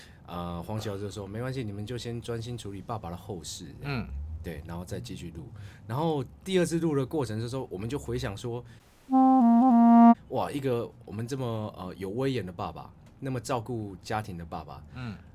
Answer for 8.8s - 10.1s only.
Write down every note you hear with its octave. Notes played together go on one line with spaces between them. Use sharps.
C4
A#3
C4
A#3